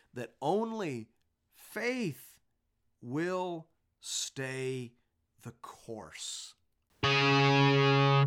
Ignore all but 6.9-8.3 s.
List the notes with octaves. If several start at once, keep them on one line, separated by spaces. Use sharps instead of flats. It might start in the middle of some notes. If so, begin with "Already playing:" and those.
C#3 G#4